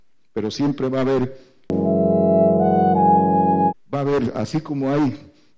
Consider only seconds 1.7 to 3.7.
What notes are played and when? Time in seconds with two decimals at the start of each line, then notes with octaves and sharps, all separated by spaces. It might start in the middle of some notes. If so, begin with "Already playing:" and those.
Already playing: F#2 C#3 E3 G#3
1.86 E5
2.60 F#5
2.96 G#5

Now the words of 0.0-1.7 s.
Pero siempre va a haber